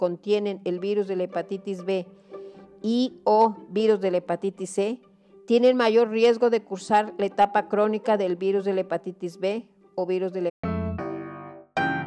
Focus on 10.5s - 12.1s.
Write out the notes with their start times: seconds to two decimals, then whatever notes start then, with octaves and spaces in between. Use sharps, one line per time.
10.63 F2 G#3 A3 E4 E6
10.98 G1 E4 G4 D5
11.77 A#1 G2 C#3 E3 G5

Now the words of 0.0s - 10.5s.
contienen el virus de la hepatitis B y o virus de la hepatitis C tienen mayor riesgo de cursar la etapa crónica del virus de la hepatitis B o virus de la